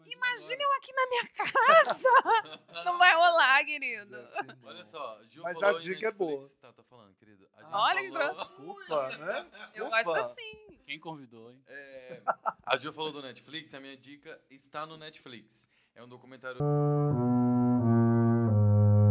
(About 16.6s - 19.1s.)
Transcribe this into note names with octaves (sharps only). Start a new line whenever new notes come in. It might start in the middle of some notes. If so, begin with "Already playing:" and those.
Already playing: D3
B2
A#2
G#2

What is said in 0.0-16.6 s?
Imagina eu aqui na minha casa. não vai rolar, querido. Simão. Olha só, Gil Mas falou a dica é Netflix. boa. Tá, tá falando, querido. Olha que falou- grosso. Desculpa, né? Eu Desculpa. gosto assim. Quem convidou, hein? É, a Gil falou do Netflix, a minha dica está no Netflix. É um documentário